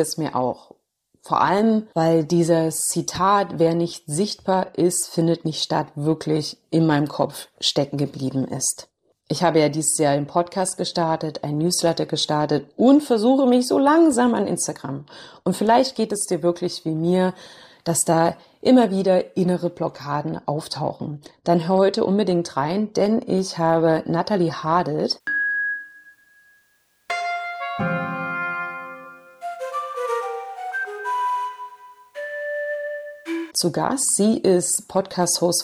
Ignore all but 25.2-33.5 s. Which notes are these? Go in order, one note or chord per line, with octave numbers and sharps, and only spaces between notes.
G#6
F5
C#5
E3 F3 G#3 C4 F4 G4
F5
C5
D6
B4
A#4
G5
F#5
G6
G#4
B5
D5
E4